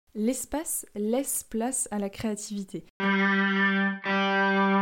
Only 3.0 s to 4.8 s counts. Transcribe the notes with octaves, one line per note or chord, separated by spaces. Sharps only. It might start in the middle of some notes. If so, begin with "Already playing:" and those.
Already playing: G3
G3